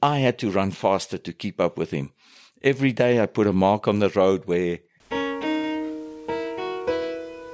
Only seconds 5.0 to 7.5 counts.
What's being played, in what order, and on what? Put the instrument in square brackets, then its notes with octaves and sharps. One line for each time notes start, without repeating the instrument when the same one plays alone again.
[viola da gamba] C#4 [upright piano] A#4
[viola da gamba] D#4
[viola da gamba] E4 [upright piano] A#4
[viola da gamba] F#4
[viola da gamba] E4 [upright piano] B4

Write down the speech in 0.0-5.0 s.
I had to run faster to keep up with him. Every day I put a mark on the road where